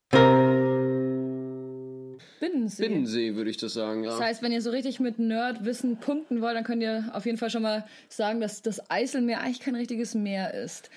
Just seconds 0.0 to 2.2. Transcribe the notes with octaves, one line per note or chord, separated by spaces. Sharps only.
C3 A#4